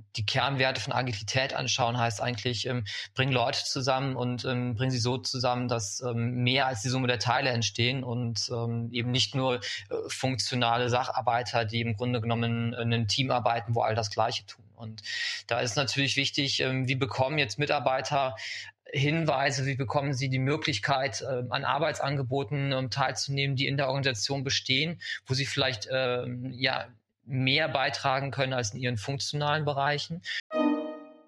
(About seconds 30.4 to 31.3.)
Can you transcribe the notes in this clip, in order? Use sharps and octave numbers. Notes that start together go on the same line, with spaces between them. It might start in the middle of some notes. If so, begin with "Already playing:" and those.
D#3 B3 D4 D#5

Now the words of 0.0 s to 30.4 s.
die Kernwerte von Agilität anschauen, heißt eigentlich, ähm, bring Leute zusammen und ähm, bring sie so zusammen, dass ähm, mehr als die Summe der Teile entstehen und ähm, eben nicht nur äh, funktionale Sacharbeiter, die im Grunde genommen in einem Team arbeiten, wo all das Gleiche tun. Und da ist natürlich wichtig, ähm, wie bekommen jetzt Mitarbeiter Hinweise, wie bekommen sie die Möglichkeit, äh, an Arbeitsangeboten ähm, teilzunehmen, die in der Organisation bestehen, wo sie vielleicht äh, ja mehr beitragen können als in ihren funktionalen Bereichen.